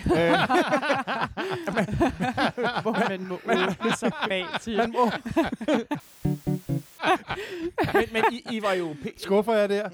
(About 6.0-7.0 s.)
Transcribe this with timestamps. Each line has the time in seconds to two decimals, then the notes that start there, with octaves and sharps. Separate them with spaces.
6.25 D3 F#3
6.47 D3 F#3
6.69 C#3 E3